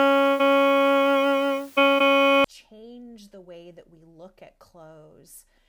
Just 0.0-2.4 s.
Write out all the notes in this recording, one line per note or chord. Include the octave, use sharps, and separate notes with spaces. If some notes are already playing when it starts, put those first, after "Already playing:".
Already playing: C#4
C#4
C#4
C#4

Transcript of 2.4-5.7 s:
change the way that we look at clothes